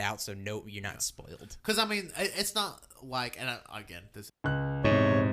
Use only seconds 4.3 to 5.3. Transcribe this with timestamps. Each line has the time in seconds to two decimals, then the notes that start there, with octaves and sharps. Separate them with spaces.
4.44 C#2 F#6
4.84 A#1 E2 G#2 C3 D#4 C#5